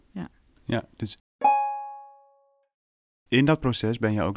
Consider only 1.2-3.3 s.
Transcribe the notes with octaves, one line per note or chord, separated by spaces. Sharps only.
C#5 G#5